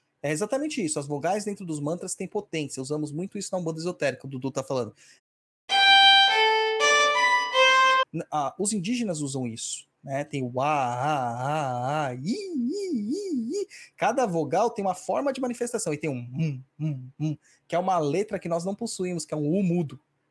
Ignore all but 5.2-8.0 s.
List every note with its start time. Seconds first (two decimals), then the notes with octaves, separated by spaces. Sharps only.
5.69 G5
6.30 A4
6.80 D5
7.14 B5
7.53 C5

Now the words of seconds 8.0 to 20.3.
Ah, os indígenas usam isso. Né? Tem o a, a, a, i, i, i. Cada vogal tem uma forma de manifestação. E tem um hum, hum, que é uma letra que nós não possuímos, que é um u mudo.